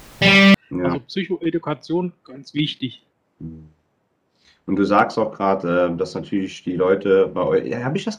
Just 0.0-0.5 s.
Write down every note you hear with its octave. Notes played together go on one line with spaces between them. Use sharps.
G3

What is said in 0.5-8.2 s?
Ja. Also Psychoedukation ganz wichtig. Und du sagst auch gerade, äh, dass natürlich die Leute bei euch, habe ich das